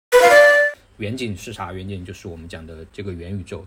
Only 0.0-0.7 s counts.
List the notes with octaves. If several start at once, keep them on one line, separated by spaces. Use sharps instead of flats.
B4
F5
D5